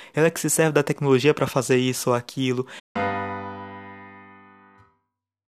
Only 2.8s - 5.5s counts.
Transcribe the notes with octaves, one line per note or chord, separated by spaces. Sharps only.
G2 B3 F5 A#5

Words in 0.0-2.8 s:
ela que se serve da tecnologia para fazer isso ou aquilo.